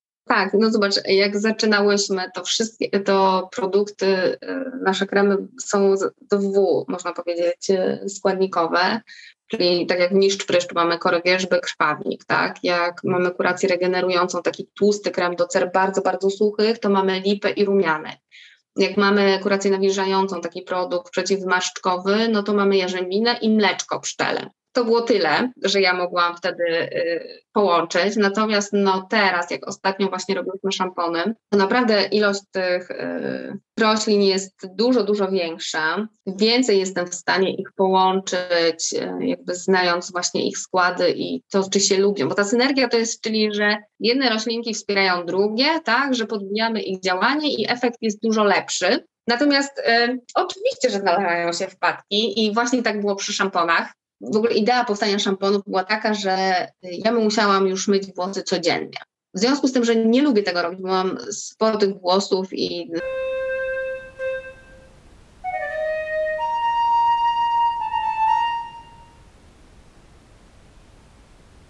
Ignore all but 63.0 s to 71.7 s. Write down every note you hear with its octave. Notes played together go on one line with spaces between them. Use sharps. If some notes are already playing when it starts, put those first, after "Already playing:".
Already playing: C5
C5
F#5
D#5
D5
D#5
A#5
A#5
A5
A#5
A5
A#5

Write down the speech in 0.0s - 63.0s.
Tak, no zobacz, jak zaczynałyśmy, to wszystkie to produkty, e, nasze kremy są W, można powiedzieć, e, składnikowe. Czyli tak jak niszcz pryszcz mamy korę wierzby, krwawnik, tak? Jak mamy kurację regenerującą, taki tłusty krem do cer bardzo, bardzo suchych, to mamy lipę i rumianek. Jak mamy kurację nawilżającą, taki produkt przeciwzmarszczkowy, no to mamy jarzębinę i mleczko pszczele. To było tyle, że ja mogłam wtedy y, połączyć. Natomiast no teraz, jak ostatnio właśnie robiliśmy szampony, to naprawdę ilość tych y, roślin jest dużo, dużo większa. Więcej jestem w stanie ich połączyć, y, jakby znając właśnie ich składy i to, czy się lubią. Bo ta synergia to jest, czyli, że jedne roślinki wspierają drugie, tak, że podbijamy ich działanie i efekt jest dużo lepszy. Natomiast y, oczywiście, że nalewają się wpadki i właśnie tak było przy szamponach w ogóle idea powstania szamponu była taka, że ja musiałam już myć włosy codziennie. W związku z tym, że nie lubię tego robić, bo mam sporo tych włosów i